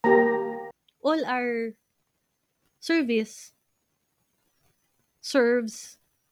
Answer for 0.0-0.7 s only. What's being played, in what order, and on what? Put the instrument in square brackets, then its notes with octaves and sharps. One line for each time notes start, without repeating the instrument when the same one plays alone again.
[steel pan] A#3 G4 A#5